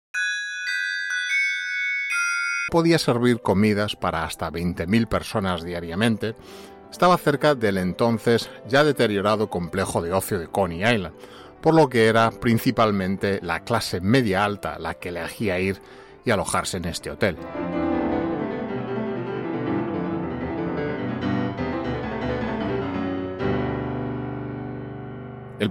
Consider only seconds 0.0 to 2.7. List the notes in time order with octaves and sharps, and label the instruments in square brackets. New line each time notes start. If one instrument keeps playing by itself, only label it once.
[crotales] F#6 G#6 D#7
G6 B6
F#6
G6 C#7
F6 C7 D#7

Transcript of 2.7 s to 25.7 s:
podía servir comidas para hasta 20.000 personas diariamente, estaba cerca del entonces ya deteriorado complejo de ocio de Coney Island, por lo que era principalmente la clase media alta la que elegía ir y alojarse en este hotel. El